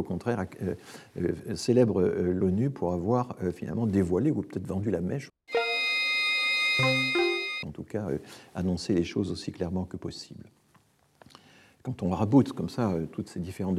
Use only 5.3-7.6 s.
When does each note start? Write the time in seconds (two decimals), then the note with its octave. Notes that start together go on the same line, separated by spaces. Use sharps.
5.55 A#4 F5 D#6 C7
6.79 C3 C4
7.15 F4 G4